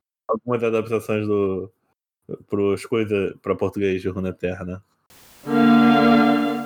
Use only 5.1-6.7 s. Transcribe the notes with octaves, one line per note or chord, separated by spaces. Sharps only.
D3 A#3 F5